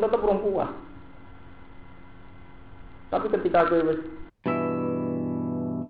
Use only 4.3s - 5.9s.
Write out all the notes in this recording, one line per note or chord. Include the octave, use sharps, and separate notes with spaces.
G2 B2 E3 E5